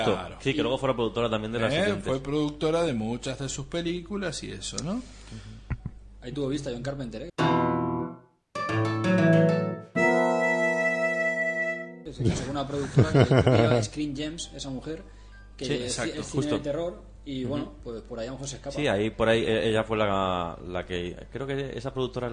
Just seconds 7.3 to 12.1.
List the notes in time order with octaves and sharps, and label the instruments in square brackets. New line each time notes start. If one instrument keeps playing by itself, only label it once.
[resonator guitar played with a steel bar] F2 B2 E3
[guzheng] D5
A2
A4
F#3
E3
F#3
A4
[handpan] F3 B3 A#4 [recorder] E5